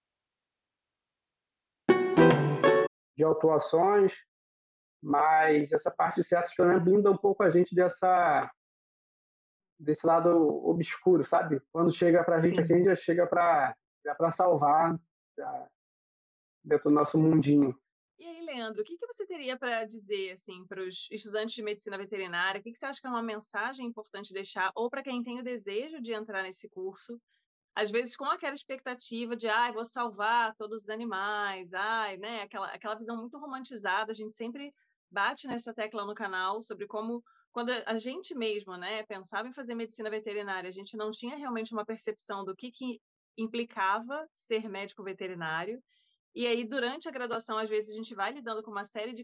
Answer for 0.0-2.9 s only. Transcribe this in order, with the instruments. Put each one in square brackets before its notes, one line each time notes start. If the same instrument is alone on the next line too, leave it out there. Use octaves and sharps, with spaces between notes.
[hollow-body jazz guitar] F#4
E2 E4 G4 B4 C5
D3
F#4 A4 C#5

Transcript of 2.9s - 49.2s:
de autuações, mas essa parte de certos problemas blinda um pouco a gente dessa desse lado obscuro, sabe? Quando chega para a gente a gente já chega para para salvar já, dentro do nosso mundinho. E aí, Leandro, o que, que você teria para dizer assim para os estudantes de medicina veterinária? O que, que você acha que é uma mensagem importante deixar, ou para quem tem o desejo de entrar nesse curso, às vezes com aquela expectativa de, ai, ah, vou salvar todos os animais, ai, né, aquela, aquela visão muito romantizada, a gente sempre bate nessa tecla no canal sobre como quando a gente mesmo, né, pensava em fazer medicina veterinária, a gente não tinha realmente uma percepção do que, que implicava ser médico veterinário. E aí, durante a graduação, às vezes a gente vai lidando com uma série de